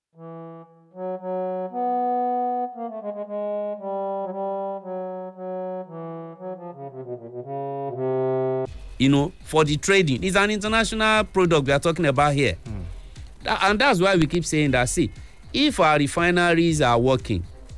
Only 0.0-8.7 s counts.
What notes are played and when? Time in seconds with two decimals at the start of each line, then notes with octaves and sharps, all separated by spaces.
0.15 E3
0.93 F#3
1.19 F#3
1.71 B3
2.75 A#3
2.88 A3
3.01 G#3
3.14 G#3
3.26 G#3
3.78 G3
4.23 F#3
4.31 G3
4.82 F#3
5.35 F#3
5.86 E3
6.38 F#3
6.55 F3
6.72 C#3
6.89 C3
7.02 B2
7.15 A#2
7.28 B2
7.42 C#3
7.87 B2
7.93 C3